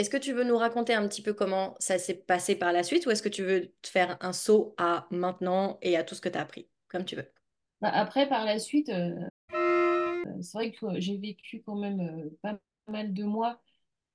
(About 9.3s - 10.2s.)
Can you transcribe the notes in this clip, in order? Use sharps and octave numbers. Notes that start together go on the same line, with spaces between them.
F4 D#5 E6